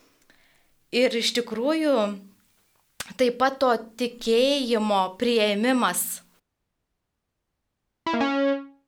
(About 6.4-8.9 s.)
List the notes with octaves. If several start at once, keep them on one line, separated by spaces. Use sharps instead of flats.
E4
A#3
C#4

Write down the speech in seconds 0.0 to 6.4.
Ir iš tikrųjų taip pat to tikėjimo prieimimas,